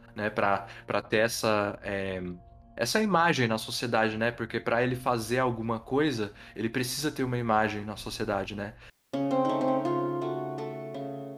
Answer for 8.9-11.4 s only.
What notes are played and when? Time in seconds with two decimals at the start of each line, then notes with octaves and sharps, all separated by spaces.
9.13 C#3 C#4
9.31 C4
9.45 A3 C#4 D#4
9.61 C4
9.68 C#4
9.85 C#3 F4
10.21 A3 F#4
10.58 A3 A4
10.94 C#3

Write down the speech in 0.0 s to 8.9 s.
né, pra, pra ter essa, é, essa imagem na sociedade, né, porque para ele fazer alguma coisa, ele precisa ter uma imagem na sociedade, né,